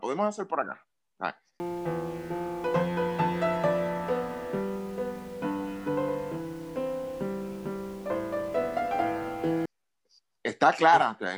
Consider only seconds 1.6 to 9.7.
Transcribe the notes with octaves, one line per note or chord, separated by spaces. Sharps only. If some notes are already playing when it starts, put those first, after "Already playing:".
Already playing: F3
E2
F3
B4
F2 C5
B4
F2 A5
E5
F2 D5
B3
G3
B3
G2 B4
D3 B4
C5
B4
E3
C4
G3
G3
D5
A2 C5
D5
B3 E5
F5
G5
A2 F5
E3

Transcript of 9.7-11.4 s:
Está clara,